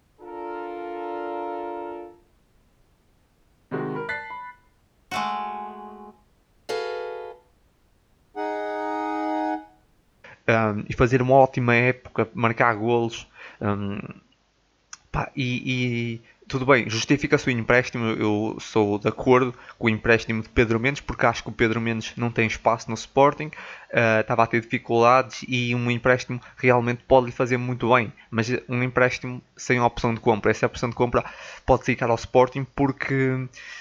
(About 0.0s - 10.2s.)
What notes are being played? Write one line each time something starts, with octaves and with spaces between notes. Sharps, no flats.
D4 F4 A4 A#4
C3 D#3 G#3 F#4
A#4 B5
A5 F#6 A6 B6 C7
B5
G#3 A3 F#4
F#4 G#4 A4 B4 D#5 F5
D#4 G#4 F#5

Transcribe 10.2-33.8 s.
um, e fazer uma ótima época, marcar golos. Um, pá, e, e, tudo bem, justifica-se o empréstimo. Eu sou de acordo com o empréstimo de Pedro Mendes, porque acho que o Pedro Mendes não tem espaço no Sporting, uh, estava a ter dificuldades e um empréstimo realmente pode lhe fazer muito bem. Mas um empréstimo sem opção de compra, essa opção de compra pode ficar ao Sporting porque.